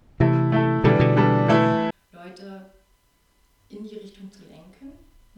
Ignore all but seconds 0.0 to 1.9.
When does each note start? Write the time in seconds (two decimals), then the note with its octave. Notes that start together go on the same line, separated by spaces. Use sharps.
0.20 C3 E3 A3 E4 A4
0.52 A3 E4 A4
0.84 B2 D3 E3 G3 D4 A4
1.00 B2 D3
1.17 E3 G3 D4 A4
1.48 E3 A3 E4 A4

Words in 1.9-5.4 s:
Leute in die Richtung zu lenken,